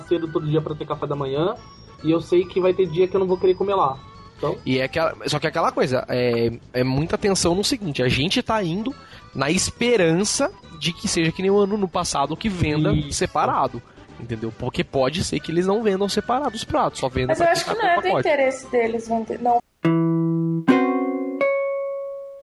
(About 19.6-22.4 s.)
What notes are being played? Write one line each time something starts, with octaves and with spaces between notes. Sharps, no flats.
E3
C4 C#4 F#4 B4 C5
C#5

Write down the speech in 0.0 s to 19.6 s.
cedo todo dia pra ter café da manhã. E eu sei que vai ter dia que eu não vou querer comer lá. Então, E é aquela, só que é aquela coisa, é, é muita atenção no seguinte, a gente tá indo na esperança de que seja que nem o ano no passado que venda Isso. separado. Entendeu? Porque pode ser que eles não vendam separados os pratos, só vendam Mas eu acho que não é do pacote. interesse deles vender- não